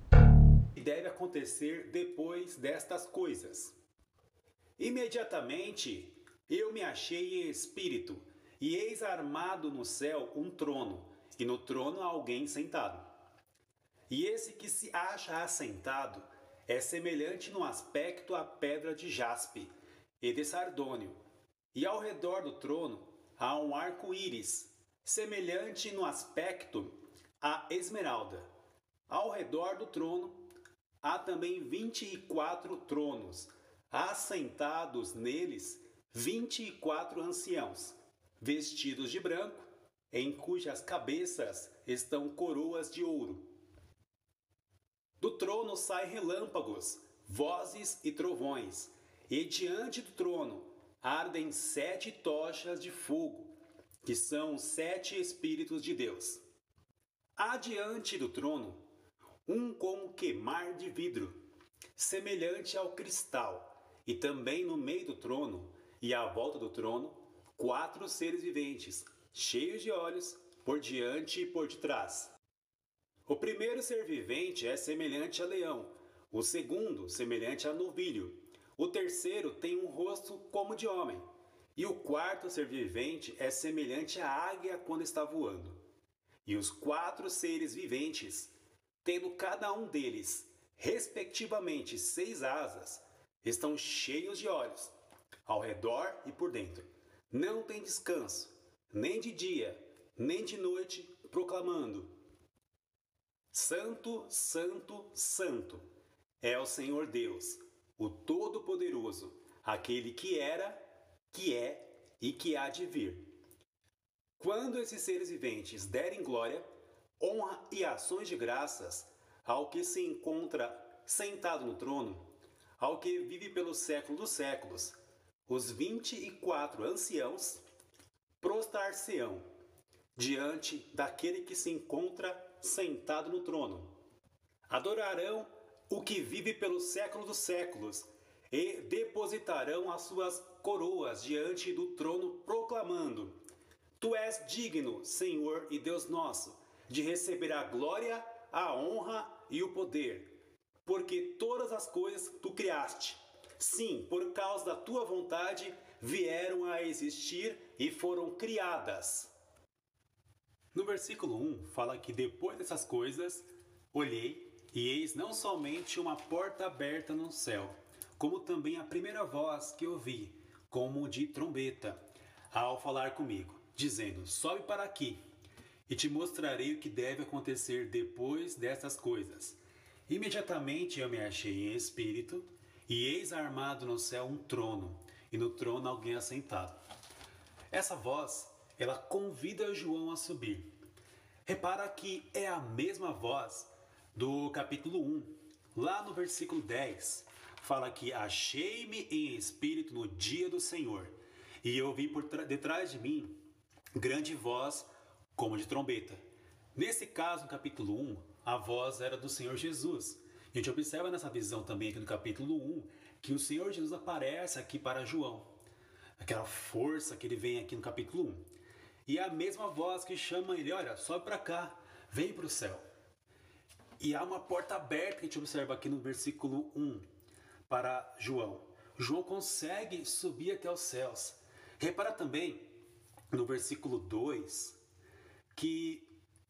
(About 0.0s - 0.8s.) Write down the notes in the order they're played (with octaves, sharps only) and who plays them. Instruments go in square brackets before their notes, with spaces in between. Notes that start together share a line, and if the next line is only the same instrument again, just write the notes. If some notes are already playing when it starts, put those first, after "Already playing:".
[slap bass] D1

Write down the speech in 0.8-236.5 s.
deve acontecer depois destas coisas. Imediatamente eu me achei em espírito, e eis armado no céu um trono, e no trono alguém sentado. E esse que se acha assentado é semelhante no aspecto à pedra de jaspe e de sardônio, e ao redor do trono há um arco-íris, semelhante no aspecto à esmeralda. Ao redor do trono há também vinte e quatro tronos, assentados neles vinte e quatro anciãos, vestidos de branco, em cujas cabeças estão coroas de ouro do trono saem relâmpagos, vozes e trovões, e diante do trono ardem sete tochas de fogo, que são os sete Espíritos de Deus. Adiante do trono, um como queimar de vidro, semelhante ao cristal, e também no meio do trono e à volta do trono, quatro seres viventes, cheios de olhos, por diante e por detrás. O primeiro ser vivente é semelhante a leão, o segundo, semelhante a novilho, o terceiro tem um rosto como de homem, e o quarto ser vivente é semelhante à águia quando está voando. E os quatro seres viventes, tendo cada um deles, respectivamente, seis asas, estão cheios de olhos, ao redor e por dentro. Não tem descanso, nem de dia, nem de noite, proclamando: Santo, Santo, Santo é o Senhor Deus, o Todo-Poderoso, aquele que era, que é e que há de vir. Quando esses seres viventes derem glória, honra e ações de graças ao que se encontra sentado no trono, ao que vive pelo século dos séculos, os vinte e quatro anciãos prostrar-se-ão diante daquele que se encontra sentado no trono. Adorarão o que vive pelo século dos séculos e depositarão as suas coroas diante do trono, proclamando: Tu és digno, Senhor e Deus nosso, de receber a glória, a honra e o poder, porque todas as coisas tu criaste. Sim, por causa da tua vontade vieram a existir e foram criadas. No versículo 1 fala que depois dessas coisas, olhei e eis não somente uma porta aberta no céu, como também a primeira voz que ouvi, como de trombeta, ao falar comigo, dizendo: Sobe para aqui, e te mostrarei o que deve acontecer depois destas coisas. Imediatamente eu me achei em espírito, e eis armado no céu um trono, e no trono alguém assentado. Essa voz ela convida João a subir. Repara que é a mesma voz do capítulo 1, lá no versículo 10. Fala que achei-me em espírito no dia do Senhor, e eu vi por detrás de mim grande voz como de trombeta. Nesse caso, no capítulo 1, a voz era do Senhor Jesus. A gente observa nessa visão também aqui no capítulo 1 que o Senhor Jesus aparece aqui para João. Aquela força que ele vem aqui no capítulo 1. E a mesma voz que chama ele: olha, sobe para cá, vem para o céu. E há uma porta aberta que a gente observa aqui no versículo 1 para João. João consegue subir até os céus. Repara também no versículo 2 que